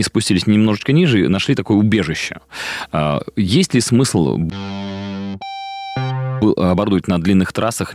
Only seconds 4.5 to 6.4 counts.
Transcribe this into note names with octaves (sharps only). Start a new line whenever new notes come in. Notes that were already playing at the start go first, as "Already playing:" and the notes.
G2
G5
C3